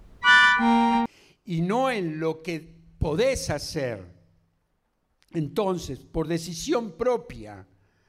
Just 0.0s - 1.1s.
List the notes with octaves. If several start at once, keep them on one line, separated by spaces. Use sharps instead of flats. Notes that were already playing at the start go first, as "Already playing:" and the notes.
B5 D6 F#6 G6 A6
A#3 G5 A#5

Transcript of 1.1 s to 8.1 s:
y no en lo que podés hacer, entonces, por decisión propia,